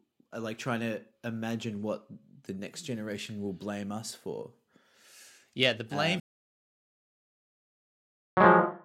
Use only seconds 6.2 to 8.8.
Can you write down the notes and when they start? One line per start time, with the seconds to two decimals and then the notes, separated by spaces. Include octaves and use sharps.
8.37 F#3
8.40 G#3
8.44 F3